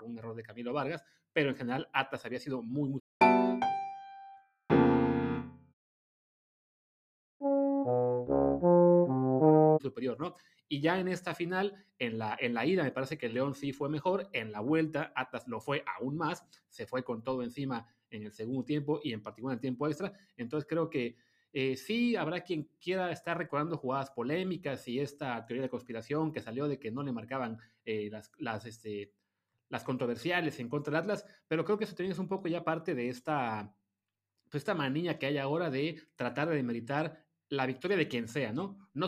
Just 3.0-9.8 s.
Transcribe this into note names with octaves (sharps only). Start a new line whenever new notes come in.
G3 B3 F#4 E5 A5 D7
G5
F2 C#3 F3 A#3 B3
C#4
B2
C#2
F3
C3
D#3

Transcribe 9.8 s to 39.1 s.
superior, ¿no? Y ya en esta final, en la, en la ida me parece que León sí fue mejor, en la vuelta Atlas lo fue aún más, se fue con todo encima en el segundo tiempo y en particular en el tiempo extra, entonces creo que eh, sí, habrá quien quiera estar recordando jugadas polémicas y esta teoría de conspiración que salió de que no le marcaban eh, las, las, este, las controversiales en contra del Atlas, pero creo que eso también es un poco ya parte de esta, pues esta manía que hay ahora de tratar de demeritar la victoria de quien sea, ¿no? No